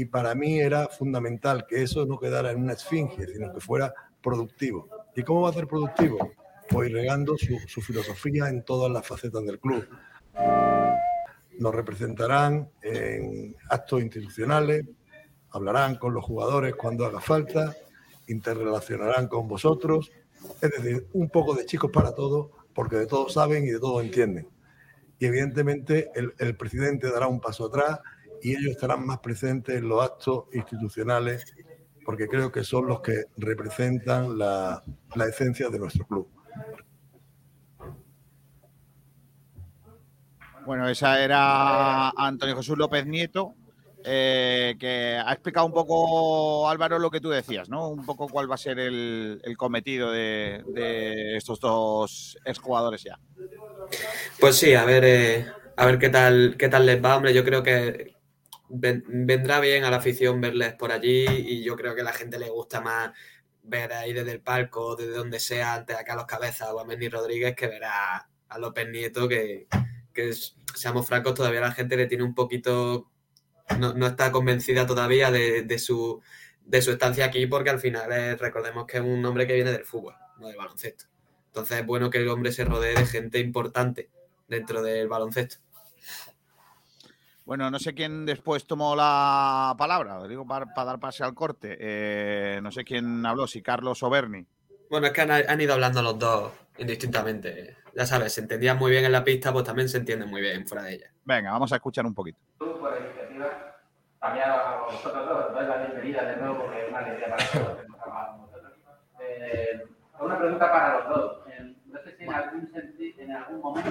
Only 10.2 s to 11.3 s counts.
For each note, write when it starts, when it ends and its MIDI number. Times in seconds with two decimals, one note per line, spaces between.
10.37 10.90 35
10.37 10.90 56
10.37 10.90 74
10.37 11.21 77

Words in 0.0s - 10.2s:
Y para mí era fundamental que eso no quedara en una esfinge, sino que fuera productivo. ¿Y cómo va a ser productivo? Pues regando su, su filosofía en todas las facetas del club.